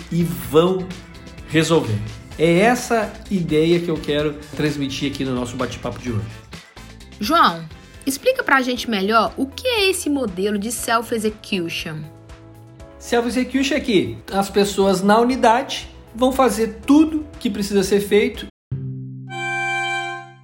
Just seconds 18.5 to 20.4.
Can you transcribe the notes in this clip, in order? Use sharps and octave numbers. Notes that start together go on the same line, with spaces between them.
C3
F4 G5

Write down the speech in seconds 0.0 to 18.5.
e vão resolver. É essa ideia que eu quero transmitir aqui no nosso bate-papo de hoje. João, explica pra gente melhor o que é esse modelo de self-execution. Self-execution é que as pessoas na unidade vão fazer tudo que precisa ser feito